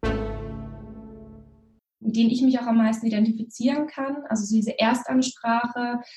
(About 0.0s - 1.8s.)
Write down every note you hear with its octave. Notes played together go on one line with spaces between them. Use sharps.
G#1 C#2 A3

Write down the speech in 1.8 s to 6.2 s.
mit denen ich mich auch am meisten identifizieren kann. Also so diese Erstansprache,